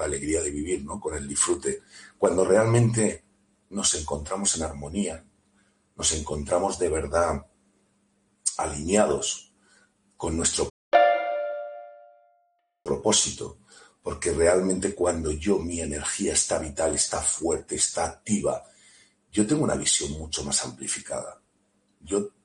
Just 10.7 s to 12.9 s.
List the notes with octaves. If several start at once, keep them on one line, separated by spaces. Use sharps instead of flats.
D5 F5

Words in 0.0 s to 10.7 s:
alegría de vivir, ¿no? Con el disfrute. Cuando realmente nos encontramos en armonía, nos encontramos de verdad alineados con nuestro